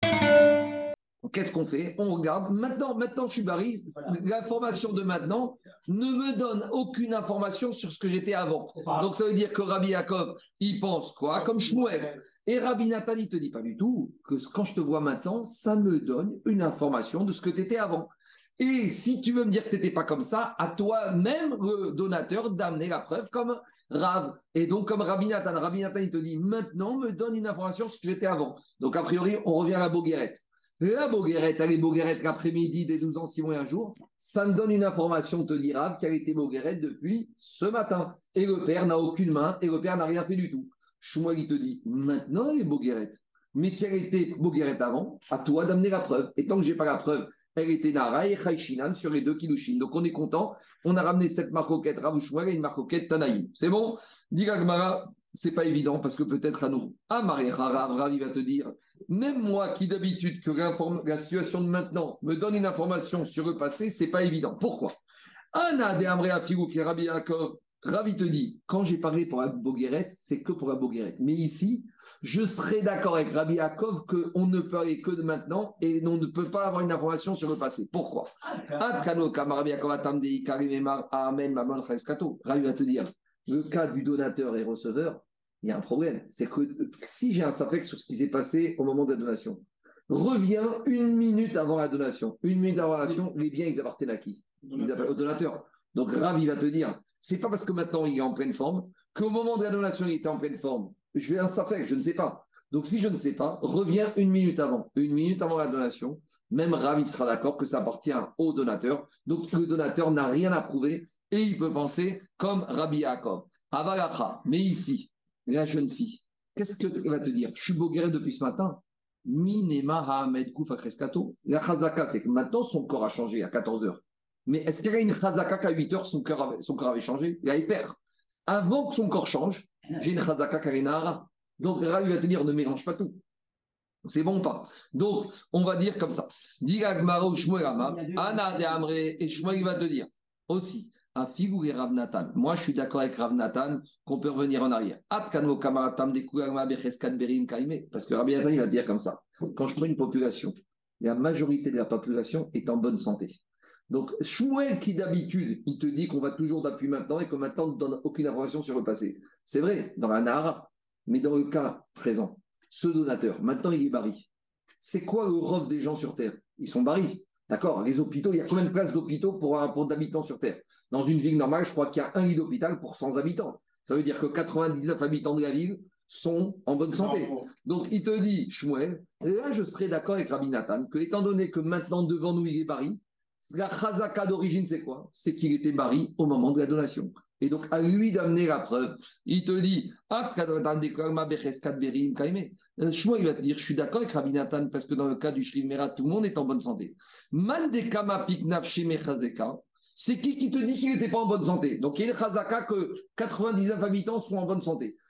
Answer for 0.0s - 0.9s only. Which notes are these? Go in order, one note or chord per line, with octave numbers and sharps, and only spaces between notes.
E4
D#4
D4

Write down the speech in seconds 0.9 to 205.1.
Qu'est-ce qu'on fait? On regarde. Maintenant, maintenant, je suis. L'information de maintenant ne me donne aucune information sur ce que j'étais avant. Donc, ça veut dire que Rabbi Yaakov, il pense quoi? Comme Shmuel. Et Rabbi Nathan, il te dit pas du tout que quand je te vois maintenant, ça me donne une information de ce que tu étais avant. Et si tu veux me dire que tu n'étais pas comme ça, à toi-même, le donateur, d'amener la preuve comme Rav. Et donc, comme Rabbi Nathan, Rabbi Nathan, il te dit maintenant, me donne une information sur ce que j'étais avant. Donc, a priori, on revient à la Boguerette. La Boguerette, elle est Boguerette l'après-midi des 12 ans, 6 mois et un jour. Ça me donne une information, te dit Rav, qu'elle était Boguerette depuis ce matin. Et le père n'a aucune main et le père n'a rien fait du tout. Shmuel, il te dit maintenant, elle est Boguerette. Mais qu'elle était Boguerette avant, à toi d'amener la preuve. Et tant que j'ai pas la preuve, elle était Nara et Chaïchinan sur les deux Kilushin. Donc on est content, on a ramené cette marcoquette Ravouchouar et une marcoquette Tanaïm. C'est bon? Dit Gmara, c'est pas évident parce que peut-être à nous. Rav, il va te dire, même moi qui d'habitude que la situation de maintenant me donne une information sur le passé, c'est pas évident. Pourquoi? Anna de Ravi te dit, quand j'ai parlé pour la Boguerette, c'est que pour la Boguerette. Mais ici, je serais d'accord avec Rabbi Yaakov qu'on ne peut aller que de maintenant et on ne peut pas avoir une information sur le passé. Pourquoi? Rabbi va te dire, le cas du donateur et receveur, il y a un problème. C'est que si j'ai un safek sur ce qui s'est passé au moment de la donation, reviens une minute avant la donation. Une minute avant la donation, les biens, ils appartiennent à qui? Ils appartiennent au donateur. Donc Ravi va te dire, c'est pas parce que maintenant il est en pleine forme qu'au moment de la donation il était en pleine forme. Je vais un faire, je ne sais pas. Donc si je ne sais pas, reviens une minute avant. Une minute avant la donation, même Ravi sera d'accord que ça appartient au donateur. Donc le donateur n'a rien à prouver et il peut penser comme Rabbi Yaakov. Avalacha, mais ici, la jeune fille, qu'est-ce qu'elle va te dire? Je suis guérir depuis ce matin. Minema Hamed Koufa Kreskato. La chazaka, c'est que maintenant son corps a changé à 14 heures. Mais est-ce qu'il y a une chazaka qu'à 8 heures, son, cœur avait, son corps avait changé? Il avait peur. Avant que son corps change, j'ai une chazaka karinara. Donc, Rav va te dire, ne mélange pas tout. C'est bon ou pas? Donc, on va dire comme ça. Anna de Amre, et Shmuel va te dire aussi, à Figou et Rav Nathan. Moi, je suis d'accord avec Rav Nathan qu'on peut revenir en arrière. Parce que Rabbi Nathan, il va dire comme ça. Quand je prends une population, la majorité de la population est en bonne santé. Donc, Shmuel qui d'habitude, il te dit qu'on va toujours depuis maintenant et que maintenant on ne donne aucune information sur le passé. C'est vrai, dans la Nahara, mais dans le cas présent, ce donateur, maintenant il est barri. C'est quoi le rove des gens sur Terre? Ils sont barris. D'accord Les hôpitaux, il y a combien de places d'hôpitaux pour, pour d'habitants sur Terre? Dans une ville normale, je crois qu'il y a un lit d'hôpital pour 100 habitants. Ça veut dire que 99 habitants de la ville sont en bonne santé. Donc il te dit, Shmuel, là je serais d'accord avec Rabbi Nathan, que étant donné que maintenant devant nous il est barri, la chazaka d'origine, c'est quoi? C'est qu'il était mari au moment de la donation. Et donc, à lui d'amener la preuve. Il te dit, ah, euh, il va te dire, je suis d'accord avec Rabbi Nathan, parce que dans le cas du Shriv tout le monde est en bonne santé. C'est qui qui te dit qu'il n'était pas en bonne santé? Donc, il y a chazaka que 99 habitants sont en bonne santé.